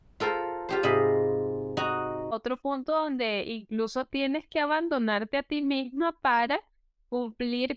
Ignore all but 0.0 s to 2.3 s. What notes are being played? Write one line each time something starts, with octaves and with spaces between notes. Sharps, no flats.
F4 A4 A#4 C5
F4 G4 C5
G#2 C3 D#5 B5
D#4 F#4 A#5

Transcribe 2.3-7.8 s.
otro punto donde incluso tienes que abandonarte a ti misma para cumplir